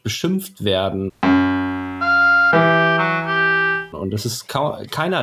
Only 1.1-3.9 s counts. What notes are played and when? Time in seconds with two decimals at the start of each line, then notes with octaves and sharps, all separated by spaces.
1.23 F#2
2.02 F5
2.53 E3 G4
2.98 F#3
3.27 G4